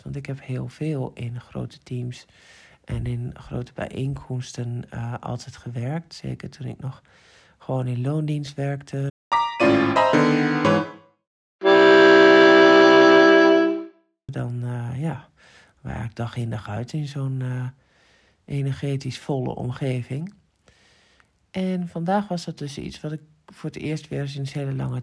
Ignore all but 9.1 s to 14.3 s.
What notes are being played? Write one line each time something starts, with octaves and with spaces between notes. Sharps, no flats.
A#5 D6 B6
G#1 A2 C#4 F4 D5 D#7
C5 D#5 E5 G#5 A#5 B5
D3 D#3 B3 D#4
G#2 E3 B4 C#5
G3 E4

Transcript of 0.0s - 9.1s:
Want ik heb heel veel in grote teams en in grote bijeenkomsten uh, altijd gewerkt. Zeker toen ik nog gewoon in loondienst werkte.